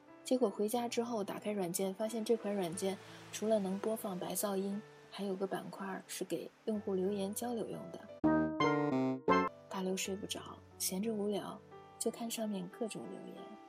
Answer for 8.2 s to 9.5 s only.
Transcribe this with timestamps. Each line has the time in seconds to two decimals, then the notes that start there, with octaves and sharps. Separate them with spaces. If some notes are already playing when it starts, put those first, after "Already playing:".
8.24 D#2 D#4
8.60 D3 A#4 C6
8.92 C3
9.28 F#2 A4 C5 C6